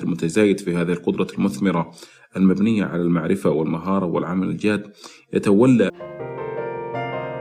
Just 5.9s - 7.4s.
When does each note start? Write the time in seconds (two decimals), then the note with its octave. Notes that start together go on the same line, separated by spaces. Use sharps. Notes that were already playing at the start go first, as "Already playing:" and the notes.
Already playing: F3
6.00 D2 C5 D#5
6.19 C3 G4 A#4
6.38 D2 A4 C5
6.57 F3 A#4 D5
6.75 D2
6.94 C3 D5 F5
7.13 D2 C5 D#5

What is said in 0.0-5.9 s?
المتزايد في هذه القدرة المثمرة المبنية على المعرفة والمهارة والعمل الجاد يتولى